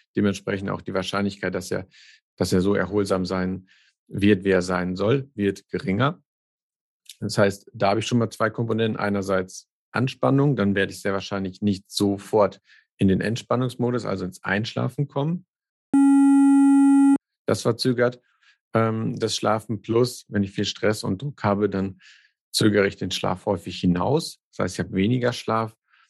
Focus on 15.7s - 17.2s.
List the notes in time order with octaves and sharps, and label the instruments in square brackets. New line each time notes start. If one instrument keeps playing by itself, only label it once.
[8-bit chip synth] C#4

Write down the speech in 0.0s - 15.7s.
Dementsprechend auch die Wahrscheinlichkeit, dass er, dass er so erholsam sein wird, wie er sein soll, wird geringer. Das heißt, da habe ich schon mal zwei Komponenten. Einerseits Anspannung, dann werde ich sehr wahrscheinlich nicht sofort in den Entspannungsmodus, also ins Einschlafen kommen.